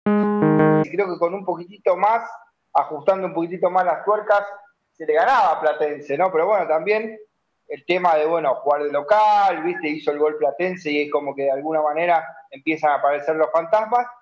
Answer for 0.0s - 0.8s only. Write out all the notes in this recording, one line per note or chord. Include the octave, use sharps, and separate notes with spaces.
G#3
G#3
D#3
D#3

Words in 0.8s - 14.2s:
Y creo que con un poquitito más, ajustando un poquitito más las tuercas, se le ganaba a Platense, ¿no? Pero bueno, también el tema de, bueno, jugar de local, viste, hizo el gol Platense y es como que de alguna manera empiezan a aparecer los fantasmas.